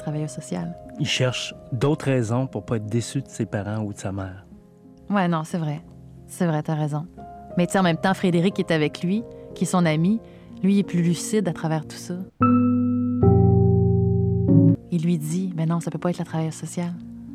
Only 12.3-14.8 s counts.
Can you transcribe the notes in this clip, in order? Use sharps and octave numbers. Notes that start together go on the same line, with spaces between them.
G#2 B3 E6
F#2 A#2 F3 G4
A2 D#3 E3 F#3 C#4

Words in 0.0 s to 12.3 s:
travailleuse sociale. Il cherche d'autres raisons pour pas être déçu de ses parents ou de sa mère. Ouais, non, c'est vrai. C'est vrai, t'as raison. Mais tu sais, en même temps, Frédéric qui est avec lui, qui est son ami, lui, il est plus lucide à travers tout ça.